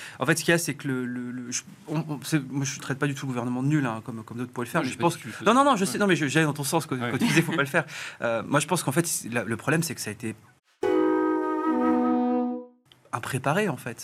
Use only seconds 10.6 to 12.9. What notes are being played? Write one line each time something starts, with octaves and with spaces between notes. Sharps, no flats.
D#4 F#4 G#4 B4
B3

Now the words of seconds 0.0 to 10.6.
En fait, ce qu'il y a, c'est que le. le- le- je, on- on- moi, je ne traite pas du tout le gouvernement de nul, hein, comme, comme d'autres pourraient le faire, mais je pense fais. Non, non, non, je sais, non, mais je- j'allais dans ton sens quand, Ouais. quand tu disais faut pas le faire. Euh, moi, je pense qu'en fait, la- le problème, c'est que ça a été